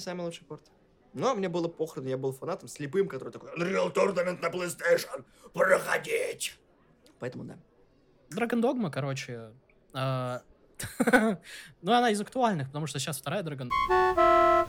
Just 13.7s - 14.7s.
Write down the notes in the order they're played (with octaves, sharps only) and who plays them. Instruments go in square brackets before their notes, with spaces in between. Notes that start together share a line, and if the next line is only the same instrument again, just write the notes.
[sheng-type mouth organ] C6 C#6
F#4 A5
F4 E5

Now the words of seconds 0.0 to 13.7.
самый лучший порт. Но мне было похрен, я был фанатом слепым, который такой, Unreal Tournament на PlayStation, проходить. Поэтому да. Dragon Dogma, короче, а, ну, она из актуальных, потому что сейчас вторая Dragon